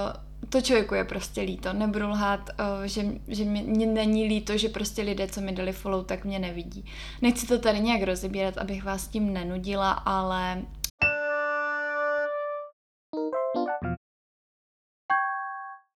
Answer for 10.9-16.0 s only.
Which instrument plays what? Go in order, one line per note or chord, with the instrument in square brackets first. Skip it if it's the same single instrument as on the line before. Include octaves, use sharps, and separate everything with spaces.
[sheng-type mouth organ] D4 [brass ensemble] D5 [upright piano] E7
[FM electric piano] D#4 A#4
C5 E5 C6
B3 D4 F4
D5 F#5 A5
E2 B2 F3 F5
[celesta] G5 C#6 G6 G#6